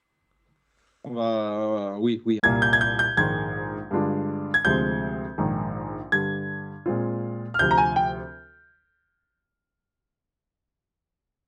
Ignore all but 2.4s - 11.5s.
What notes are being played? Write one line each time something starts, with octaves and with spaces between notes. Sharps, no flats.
C2 A#2 G3 A#3 G#6
G6
G#6
G6
G6
A#1 G#2 D#3 G#3 G#6
G2 D3 G#3 D4 F4
G#6
D2 C3 F3 G#3 C4 G6
A#1 G#2 D#3
G2 D3 G3 G#6
A#2 G#3 C4 F4
F6
D2 C3 F3 G6
A#5
G#5
G5